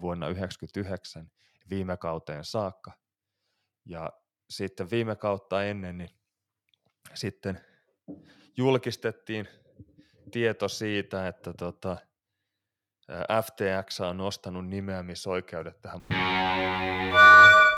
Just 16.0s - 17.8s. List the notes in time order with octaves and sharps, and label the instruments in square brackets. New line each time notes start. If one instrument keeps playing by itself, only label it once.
[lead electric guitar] F#2
[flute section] D#5 F#6 [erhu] D6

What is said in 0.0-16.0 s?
vuonna 1999 viime kauteen saakka. Ja sitten viime kautta ennen, niin sitten julkistettiin tieto siitä, että tota, FTX on nostanut nimeämisoikeudet tähän